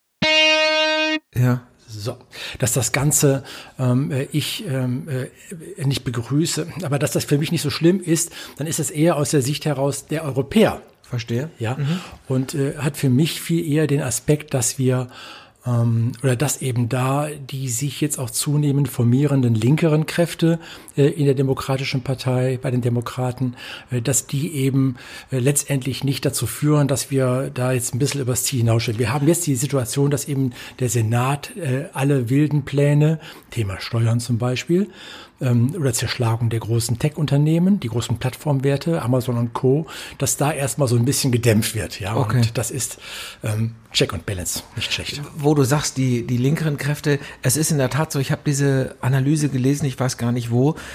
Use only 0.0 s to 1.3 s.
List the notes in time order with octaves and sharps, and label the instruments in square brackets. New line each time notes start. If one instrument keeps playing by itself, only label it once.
[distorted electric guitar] D#4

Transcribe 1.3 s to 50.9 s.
Ja. So, dass das Ganze ähm, äh, ich ähm, äh, nicht begrüße, aber dass das für mich nicht so schlimm ist, dann ist es eher aus der Sicht heraus der Europäer. Verstehe. Ja. Mhm. Und äh, hat für mich viel eher den Aspekt, dass wir ähm, oder dass eben da die sich jetzt auch zunehmend formierenden linkeren Kräfte äh, in der Demokratischen Partei, bei den Demokraten, äh, dass die eben äh, letztendlich nicht dazu führen, dass wir da jetzt ein bisschen übers Ziel hinausstellen. Wir haben jetzt die Situation, dass eben der Senat äh, alle wilden Pläne, Thema Steuern zum Beispiel, ähm, oder Zerschlagung der großen Tech-Unternehmen, die großen Plattformwerte, Amazon und Co., dass da erstmal so ein bisschen gedämpft wird. Ja, okay. und das ist ähm, Check und Balance, nicht schlecht. Wo du sagst, die, die linkeren Kräfte, es ist in der Tat so, ich habe diese Analyse gelesen, ich weiß gar nicht wo,